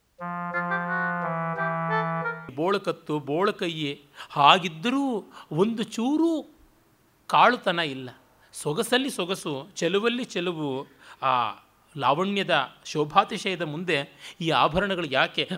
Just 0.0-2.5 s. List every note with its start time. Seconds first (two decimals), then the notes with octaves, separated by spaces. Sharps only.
0.20 F3
0.54 F3 F4
0.71 G4
0.88 F#4
1.23 E3
1.57 E3 G4
1.90 A4
2.25 A#4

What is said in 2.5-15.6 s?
ಬೋಳಕತ್ತು ಬೋಳಕೈಯೇ. ಹಾಗಿದ್ದರೂ ಒಂದು ಚೂರು ಕಾಳುತನ ಇಲ್ಲ. ಸೊಗಸಲ್ಲಿ ಸೊಗಸು, ಚೆಲುವಲ್ಲಿ ಚೆಲುವು. ಆ ಲಾವಣ್ಯದ ಶೋಭಾತಿಶಯದ ಮುಂದೆ ಈ ಆಭರಣಗಳು ಯಾಕೆ